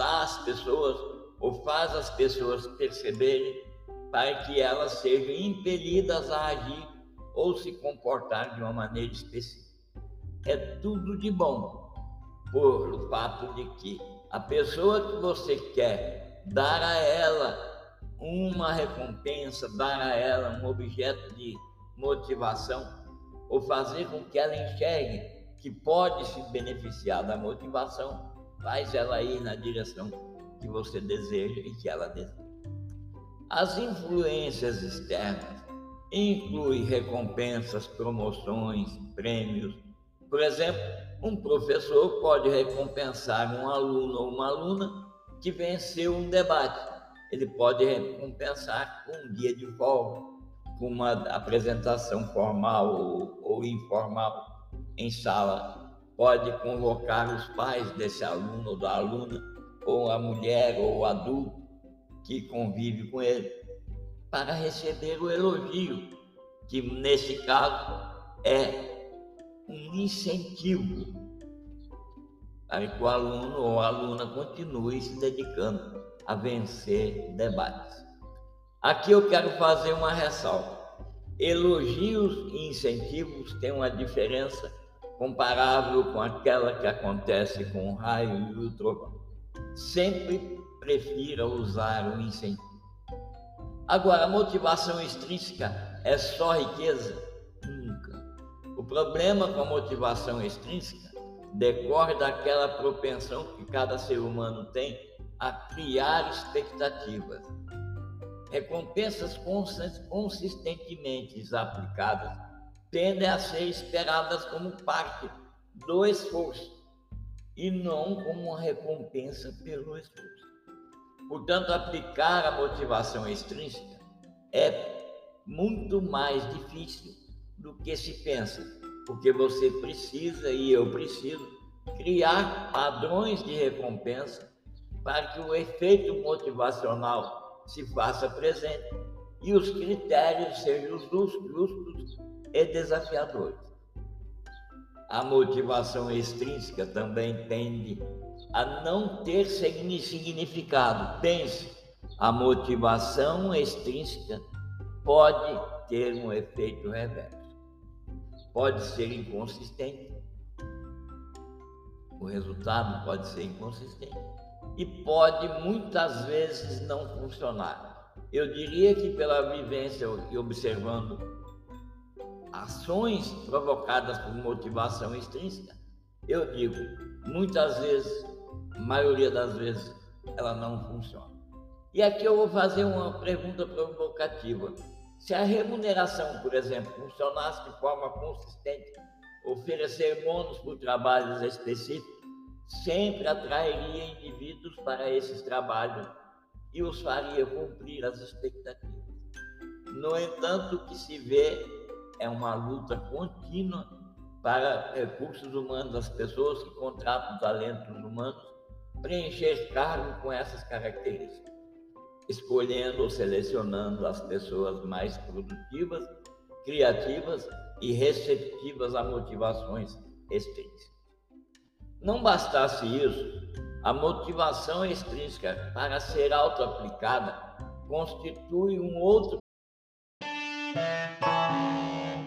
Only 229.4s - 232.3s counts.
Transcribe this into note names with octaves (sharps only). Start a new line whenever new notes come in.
D4
E3 B4 E5
E3 E4 C#5 A5 B5
D#2 C#4